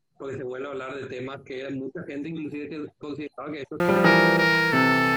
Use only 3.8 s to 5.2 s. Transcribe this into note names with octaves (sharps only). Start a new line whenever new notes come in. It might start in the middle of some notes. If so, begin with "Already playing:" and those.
Already playing: F3
G3
F3
E3 A#4
A#4
C3 A4